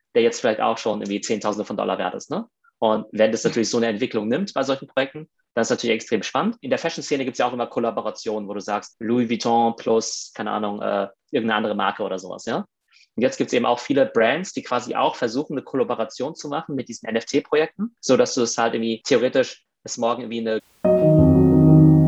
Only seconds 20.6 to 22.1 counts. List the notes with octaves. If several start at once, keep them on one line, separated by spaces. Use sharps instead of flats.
F#3 D#5
D#3
F2
F#3
D#3
D#3